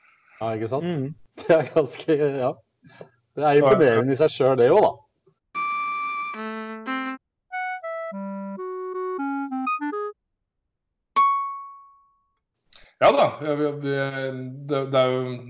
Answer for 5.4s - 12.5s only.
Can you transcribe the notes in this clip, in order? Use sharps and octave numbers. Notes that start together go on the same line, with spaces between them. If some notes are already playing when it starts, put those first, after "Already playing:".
D6
A3
C4
F#5
E5
G3
F#4
F#4
C#4
C4
D#6
D4
G#4
C#6